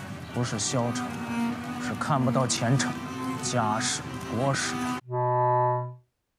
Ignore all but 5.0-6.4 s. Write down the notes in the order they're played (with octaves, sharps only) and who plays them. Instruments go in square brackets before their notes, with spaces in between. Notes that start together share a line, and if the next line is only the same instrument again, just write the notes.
[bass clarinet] B2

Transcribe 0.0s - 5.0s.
不是消沉，是看不到前程。家事、国史，